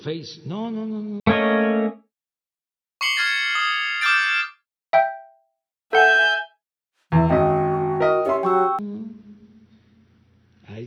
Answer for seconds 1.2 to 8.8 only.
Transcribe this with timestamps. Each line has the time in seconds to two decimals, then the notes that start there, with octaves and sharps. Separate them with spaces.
1.27 A3 A#3 C#4 C#5 D#5
3.01 C#6 D6 C7 C#7 F#7 G7
3.16 C#6 F6 G#6 A6 C7
3.55 D#6
4.01 D6 D#6 F6 G6 A6 D7
4.93 E5 G5 G6
5.93 A4 E5 F#5 G#5 G6
7.12 E2 E3
7.30 G#1 F#2 F#4 D#5 G5
8.00 A#4 D#5
8.26 C#4 G4 E5 C6
8.43 F#3 G5 C#6 E6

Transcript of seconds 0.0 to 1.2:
Face. No, no, no, no,